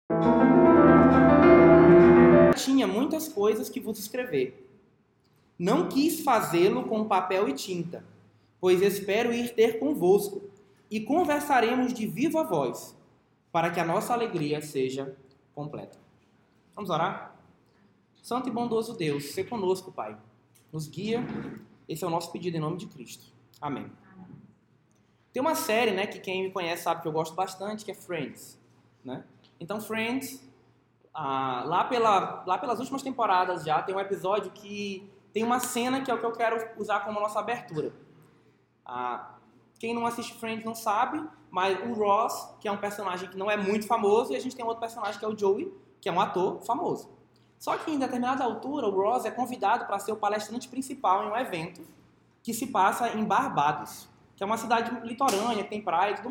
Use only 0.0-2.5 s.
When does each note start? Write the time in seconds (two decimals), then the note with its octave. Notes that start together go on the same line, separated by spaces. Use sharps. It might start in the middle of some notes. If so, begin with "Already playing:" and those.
0.10 E3 A3
0.25 E2 A#3
0.39 E2 C4
0.54 C3 F4
0.65 E4
0.70 E3
0.76 D4
0.83 E2 C4
0.98 E3 C4
1.13 D2 C4
1.28 D2 D4
1.42 C3 F4
1.57 E3
1.73 D2
1.88 F3
2.02 E2
2.16 E2
2.32 C3 D5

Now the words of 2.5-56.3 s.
tinha muitas coisas que vos escrever. Não quis fazê-lo com papel e tinta, pois espero ir ter convosco e conversaremos de viva voz, para que a nossa alegria seja completa. Vamos orar? Santo e bondoso Deus, se conosco, Pai. Nos guia. Esse é o nosso pedido em nome de Cristo. Amém. Tem uma série, né, que quem me conhece sabe que eu gosto bastante, que é Friends, né? Então Friends, ah, lá, pela, lá pelas últimas temporadas já tem um episódio que tem uma cena que é o que eu quero usar como nossa abertura. Ah, quem não assiste Friends não sabe, mas o Ross, que é um personagem que não é muito famoso, e a gente tem outro personagem que é o Joey, que é um ator famoso. Só que em determinada altura, o Ross é convidado para ser o palestrante principal em um evento que se passa em Barbados que é uma cidade litorânea, que tem praia e tudo